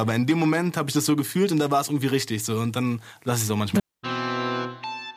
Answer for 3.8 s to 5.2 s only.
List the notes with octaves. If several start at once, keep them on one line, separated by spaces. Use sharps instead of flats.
B2 E3 C4
A5